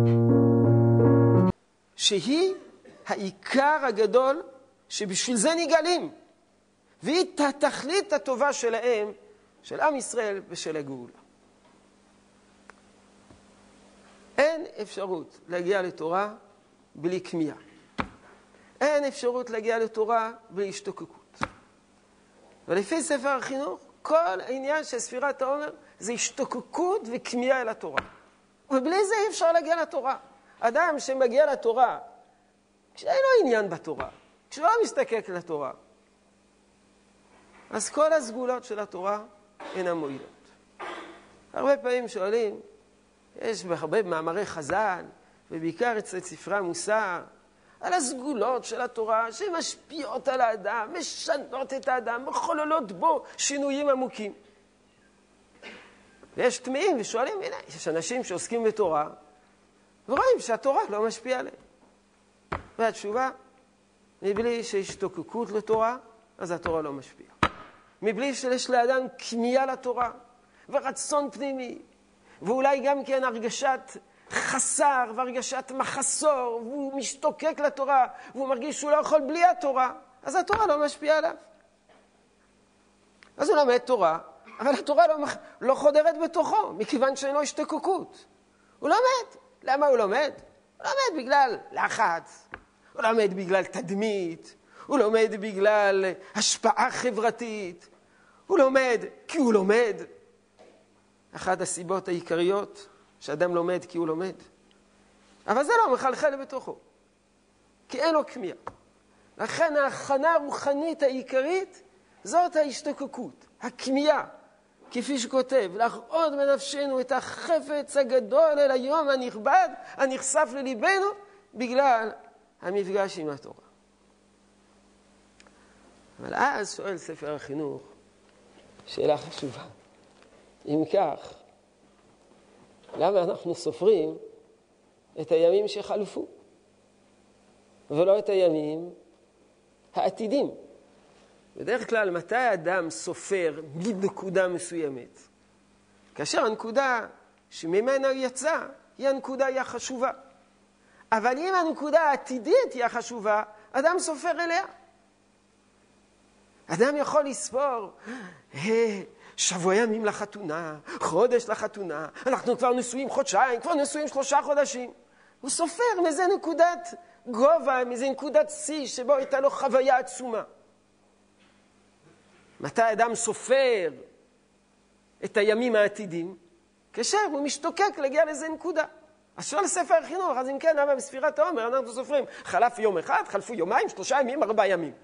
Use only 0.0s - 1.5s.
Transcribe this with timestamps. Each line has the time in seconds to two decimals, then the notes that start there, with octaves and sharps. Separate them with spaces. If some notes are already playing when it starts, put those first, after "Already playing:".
Already playing: A#2
0.29 A#3 C#4
0.64 A#2
0.99 A#3
1.05 C#4
1.35 F#3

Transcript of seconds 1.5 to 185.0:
שהיא העיקר הגדול שבשביל זה נגאלים. והיא התכלית הטובה שלהם, של עם ישראל ושל הגאולה. אין אפשרות להגיע לתורה בלי כמיהה. אין אפשרות להגיע לתורה בלי השתוקקות. ולפי ספר החינוך, כל העניין של ספירת העומר זה השתוקקות וכמיהה אל התורה. ובלי זה אי אפשר להגיע לתורה. אדם שמגיע לתורה, כשאין לו עניין בתורה, כשהוא לא מסתכל לתורה, אז כל הסגולות של התורה אינן מועילות. הרבה פעמים שואלים, יש בהרבה מאמרי חז"ל, ובעיקר אצל ספרי המוסר, על הסגולות של התורה שמשפיעות על האדם, משנות את האדם, מחוללות בו שינויים עמוקים. ויש תמיהים ושואלים, הנה, יש אנשים שעוסקים בתורה ורואים שהתורה לא משפיעה עליהם. והתשובה, מבלי שיש תוקקות לתורה, אז התורה לא משפיעה. מבלי שיש לאדם כמיהה לתורה ורצון פנימי, ואולי גם כן הרגשת חסר והרגשת מחסור, והוא משתוקק לתורה, והוא מרגיש שהוא לא יכול בלי התורה, אז התורה לא משפיעה עליו. אז הוא לומד תורה, אבל התורה לא, לא חודרת בתוכו, מכיוון שאין לו השתוקקות. הוא לומד. למה הוא לומד? הוא לומד בגלל לחץ, הוא לומד בגלל תדמית, הוא לומד בגלל השפעה חברתית, הוא לומד כי הוא לומד. אחת הסיבות העיקריות שאדם לומד כי הוא לומד. אבל זה לא מחלחל בתוכו, כי אין לו כמיהה. לכן ההכנה הרוחנית העיקרית זאת ההשתוקקות, הכמיהה, כפי שכותב, להראות בנפשנו את החפץ הגדול אל היום הנכבד, הנכסף לליבנו, בגלל המפגש עם התורה. אבל אז שואל ספר החינוך שאלה חשובה. אם כך, למה אנחנו סופרים את הימים שחלפו, ולא את הימים העתידים? בדרך כלל, מתי האדם סופר מנקודה מסוימת? כאשר הנקודה שממנה יצא, היא הנקודה היא החשובה. אבל אם הנקודה העתידית היא החשובה, אדם סופר אליה. אדם יכול לספור, אה, שבוע ימים לחתונה, חודש לחתונה, אנחנו כבר נשואים חודשיים, כבר נשואים שלושה חודשים. הוא סופר מאיזה נקודת גובה, מאיזה נקודת שיא שבו הייתה לו חוויה עצומה. מתי אדם סופר את הימים העתידים? כאשר הוא משתוקק להגיע לאיזה נקודה. אז שואל ספר החינוך, אז אם כן, למה בספירת העומר אנחנו סופרים? חלף יום אחד, חלפו יומיים, שלושה ימים, ארבעה ימים.